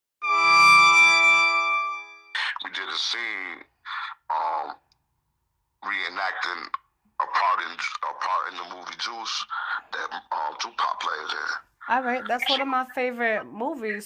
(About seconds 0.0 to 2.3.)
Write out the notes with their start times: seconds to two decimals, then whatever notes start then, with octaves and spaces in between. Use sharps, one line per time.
0.25 E4 G#4 D6